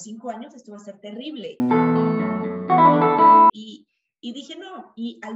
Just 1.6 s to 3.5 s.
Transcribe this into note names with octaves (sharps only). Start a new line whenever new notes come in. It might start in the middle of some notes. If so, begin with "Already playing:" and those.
Already playing: B2
E2 A4
A3
F#2
F#2
E2 F#4
E4
D4
D3
A4
A3 E4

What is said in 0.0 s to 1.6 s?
cinco años esto va a ser terrible.